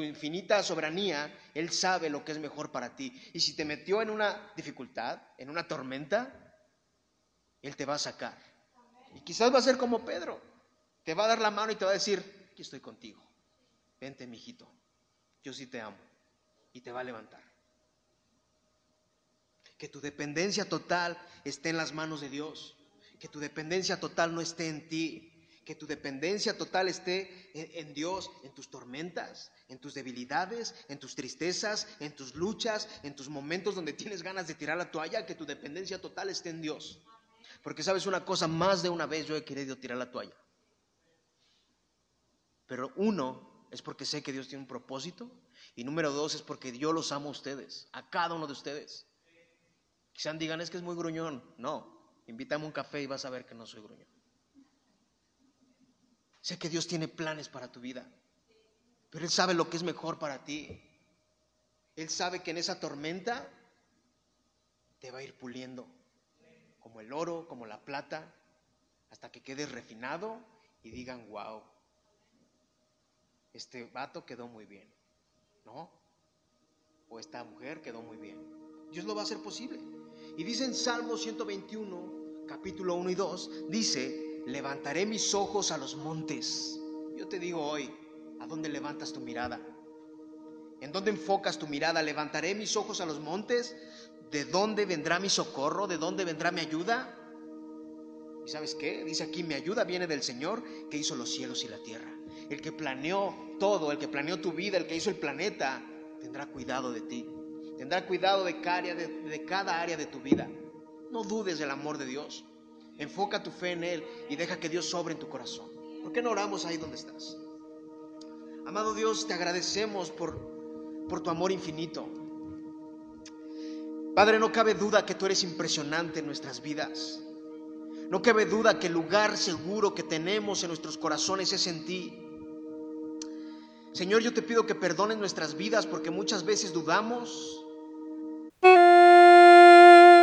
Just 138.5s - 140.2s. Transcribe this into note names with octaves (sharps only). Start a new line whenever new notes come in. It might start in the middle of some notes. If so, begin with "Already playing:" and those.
F#4
F4